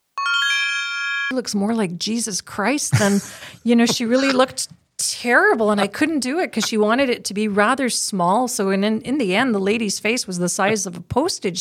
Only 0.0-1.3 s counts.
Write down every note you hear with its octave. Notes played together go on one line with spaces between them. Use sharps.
C#6
F6
G7
G#6
D7